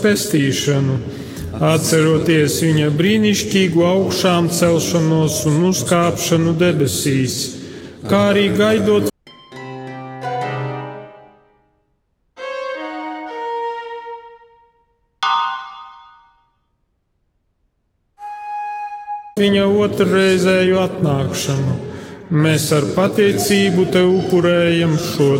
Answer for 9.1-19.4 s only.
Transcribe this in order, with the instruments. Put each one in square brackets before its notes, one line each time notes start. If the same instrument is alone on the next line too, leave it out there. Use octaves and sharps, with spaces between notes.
[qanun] C6
C3 B5
G4
[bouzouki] F3 B4 F#5
[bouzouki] C3 G3 D4 [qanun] G#3 D#4 D#5
[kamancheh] C5 C#5
D#4 F#5
A#4
[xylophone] G5 A#5 C6 D6 D#6 F#6
[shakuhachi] G#5